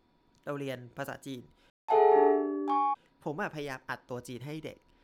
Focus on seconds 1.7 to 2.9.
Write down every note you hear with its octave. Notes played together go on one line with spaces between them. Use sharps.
G#4 A4 E5 F#5 G#5 A5
D4 G4
G#5 C#6